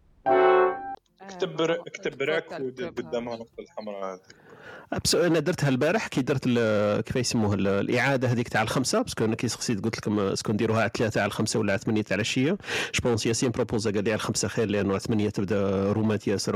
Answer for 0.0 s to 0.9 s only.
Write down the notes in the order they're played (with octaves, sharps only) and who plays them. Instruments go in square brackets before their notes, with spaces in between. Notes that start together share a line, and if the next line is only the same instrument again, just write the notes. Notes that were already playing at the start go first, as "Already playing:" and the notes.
[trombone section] C3 F#3 C4 F#4 A4 [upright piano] E5 G5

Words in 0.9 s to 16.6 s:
اكتب ر- اكتب راك ودير قدامها النقطة الحمراء بس أنا درتها البارح كي درت ال- كيف يسموها ال- الإعادة هذيك تاع الخمسة. parce que أنا كي سقسيت قلت لكم est-ce que نديروها على ثلاثة على الخمسه ولا على ثمانية تاع العشية. je pense ياسين proposa قال لي على الخمسه خير لأنه على ثمانية تبدأ رومات ياسر.